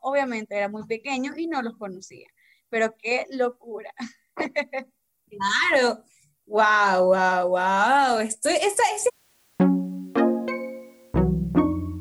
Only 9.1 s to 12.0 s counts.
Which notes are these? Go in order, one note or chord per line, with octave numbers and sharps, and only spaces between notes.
F#3 C#4
A#3 C#4 F4 C5 D#5 G#5
C5 C#7
C2 E3 F#3
F2 F3 D4 D#4 C#6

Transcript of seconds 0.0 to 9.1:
Obviamente era muy pequeño y no los conocía, pero qué locura. claro. Wow, wow, wow. Estoy, esta, esta